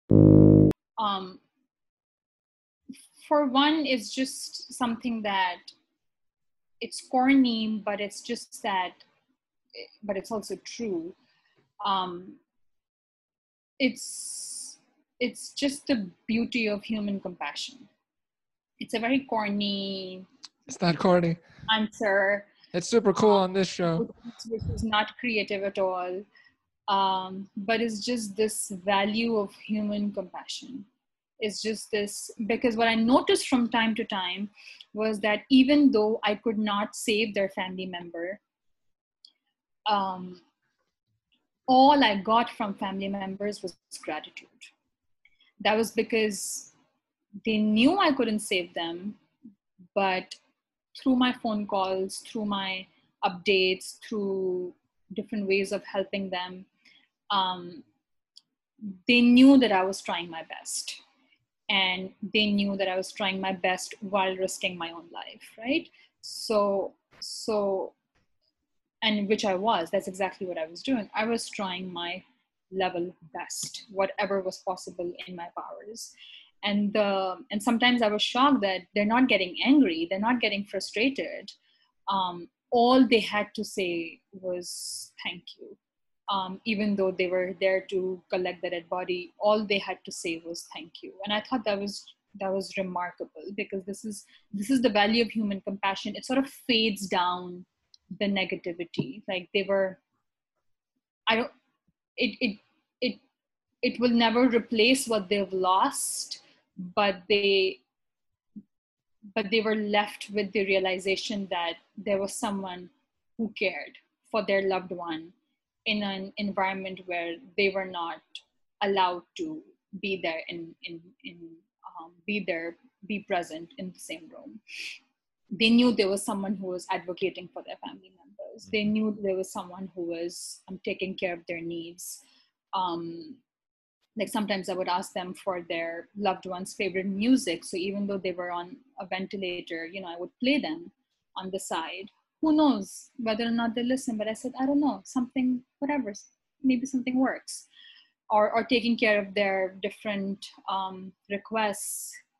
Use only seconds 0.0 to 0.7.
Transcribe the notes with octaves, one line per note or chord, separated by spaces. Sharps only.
G#1